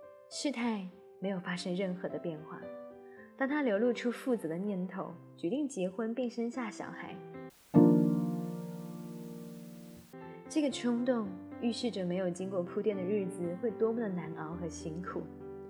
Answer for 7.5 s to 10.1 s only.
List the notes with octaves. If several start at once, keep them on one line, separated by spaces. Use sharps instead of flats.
D#3 F3 A#3 D4 F4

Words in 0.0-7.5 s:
事态没有发生任何的变化。当他流露出负责的念头，决定结婚并生下小孩，